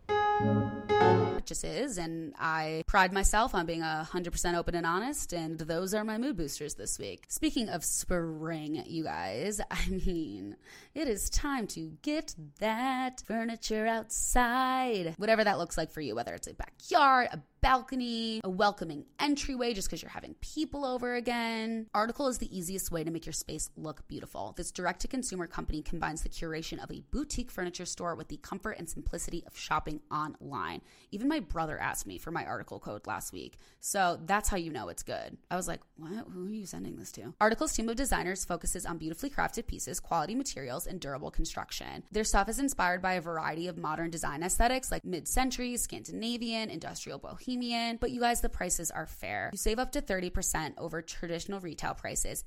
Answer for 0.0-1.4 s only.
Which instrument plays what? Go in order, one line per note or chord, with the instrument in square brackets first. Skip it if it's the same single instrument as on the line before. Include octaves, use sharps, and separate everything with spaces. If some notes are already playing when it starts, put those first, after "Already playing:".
[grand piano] G#4
[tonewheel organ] A2 G#3 C#4
[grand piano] G#4
[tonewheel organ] A2 F#3 C#4 F4 [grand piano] F#4 A4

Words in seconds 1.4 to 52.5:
It just is. And I pride myself on being 100% open and honest. And those are my mood boosters this week. Speaking of spring, you guys, I mean, it is time to get that furniture outside. Whatever that looks like for you, whether it's a backyard, a balcony, a welcoming entryway just because you're having people over again. Article is the easiest way to make your space look beautiful. This direct to consumer company combines the curation of a boutique furniture store with the comfort and simplicity of shopping online. Even my brother asked me for my article code last week. So that's how you know it's good. I was like, what? Who are you sending this to? Article's team of designers focuses on beautifully crafted pieces, quality materials, and durable construction. Their stuff is inspired by a variety of modern design aesthetics like mid century, Scandinavian, industrial bohemian bohemian, but you guys, the prices are fair. You save up to 30% over traditional retail prices.